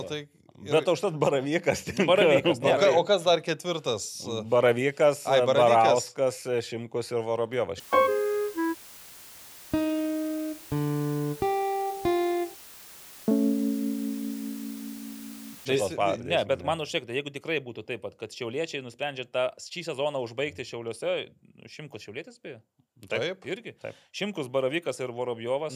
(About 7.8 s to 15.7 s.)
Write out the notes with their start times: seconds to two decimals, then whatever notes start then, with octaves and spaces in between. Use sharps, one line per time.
7.93 C5 C#6
8.08 G#4
8.57 E4
9.74 D#4
10.72 D3
11.42 G4
12.05 F4
13.28 A3 C#4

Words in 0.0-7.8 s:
Nu, tai, Bet užtat baravykas. Baravykas, o, ne. ka, o kas dar ketvirtas? Baravykas, Ai. Barauskas, Šimkus ir Vorobjovas.